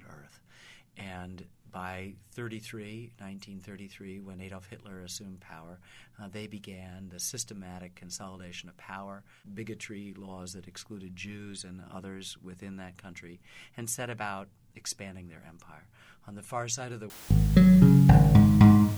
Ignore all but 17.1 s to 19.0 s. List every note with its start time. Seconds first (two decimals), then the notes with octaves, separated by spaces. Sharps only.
17.30 G#1
17.57 F#3
17.82 C#3
18.09 G#1
18.35 G#2
18.60 G#2